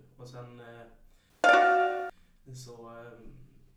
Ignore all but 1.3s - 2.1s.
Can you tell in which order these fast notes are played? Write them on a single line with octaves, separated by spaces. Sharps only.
F5 D5 F#4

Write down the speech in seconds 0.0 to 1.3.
Och sen eh,